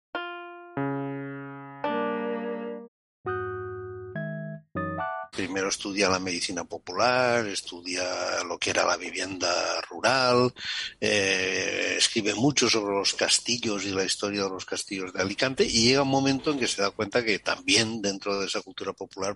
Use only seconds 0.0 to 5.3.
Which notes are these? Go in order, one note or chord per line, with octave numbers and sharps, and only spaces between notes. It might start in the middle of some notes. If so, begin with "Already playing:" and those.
F4
C#3
G3 A#3 D4
F2 G#2 F#4 D#6 F#6 G6
D#3 G#3 E5 G#6
F#2 E3 D#4 C#5 D#6 A6
E5 F#5 A5 D6 F#6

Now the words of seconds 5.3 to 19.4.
Primero estudia la medicina popular, estudia lo que era la vivienda rural, eh, escribe mucho sobre los castillos y la historia de los castillos de Alicante y llega un momento en que se da cuenta que también dentro de esa cultura popular,